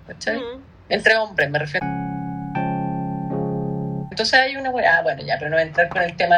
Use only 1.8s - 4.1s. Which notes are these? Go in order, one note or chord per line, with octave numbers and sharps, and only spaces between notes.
C#3 F3 G#3 C#4 F#5 G#5
C#3 F3 G#3 C#4 G5 A5
C#3 F3 G#3 C#4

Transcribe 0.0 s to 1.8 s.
¿Cachai? Entre hombres, me refiero.